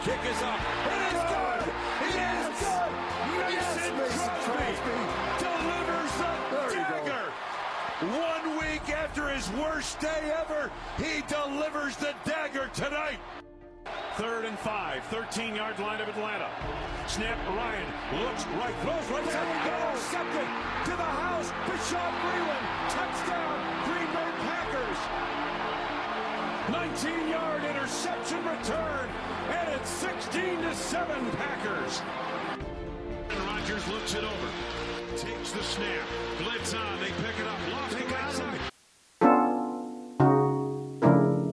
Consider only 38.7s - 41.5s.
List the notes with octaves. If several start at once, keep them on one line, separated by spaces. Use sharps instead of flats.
B3 C#4 D4 F4 A4
C#3 D#4 F#4
C#3 F3 A3 D4 E4 A#4